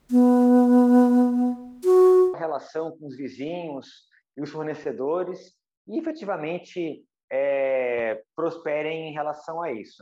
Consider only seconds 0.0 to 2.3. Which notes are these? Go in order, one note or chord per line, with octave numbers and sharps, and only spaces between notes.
B3
F#4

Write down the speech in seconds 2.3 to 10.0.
relação com os vizinhos e os fornecedores e efetivamente é, prosperem em relação a isso,